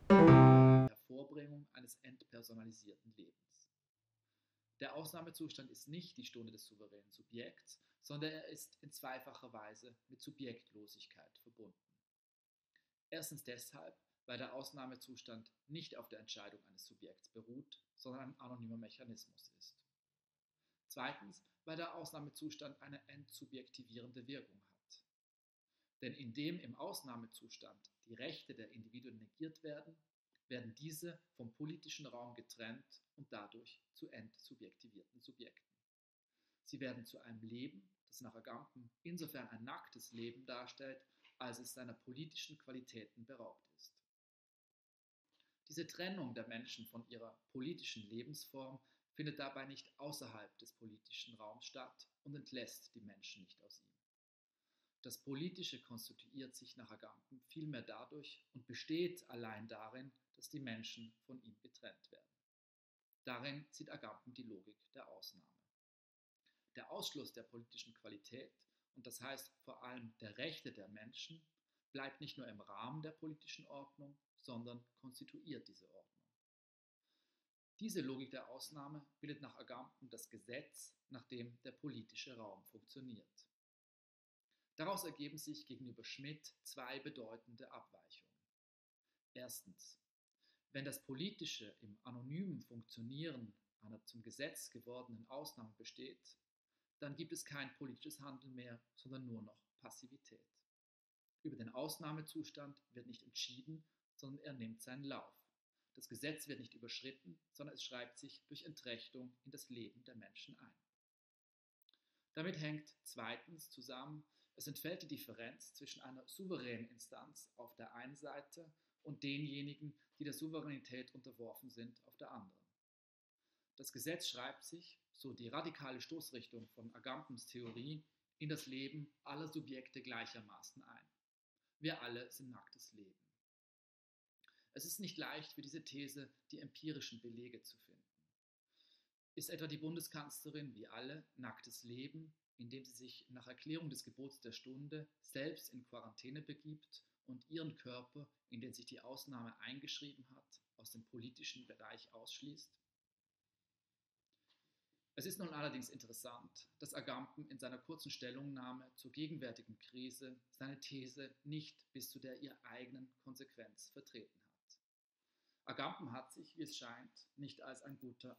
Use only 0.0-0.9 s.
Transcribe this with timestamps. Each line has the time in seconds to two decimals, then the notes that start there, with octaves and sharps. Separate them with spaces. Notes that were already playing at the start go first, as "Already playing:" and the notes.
0.10 G3
0.19 E3
0.27 C3